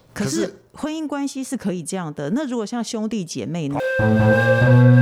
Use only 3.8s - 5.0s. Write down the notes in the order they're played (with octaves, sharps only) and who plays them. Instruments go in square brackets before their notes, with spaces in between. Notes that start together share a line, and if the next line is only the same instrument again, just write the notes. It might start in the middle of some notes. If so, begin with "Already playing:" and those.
Already playing: [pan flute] C5
[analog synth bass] A2
A2
A#2
B2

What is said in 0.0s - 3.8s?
可是婚姻关系是可以这样的。那如果像兄弟姐妹呢？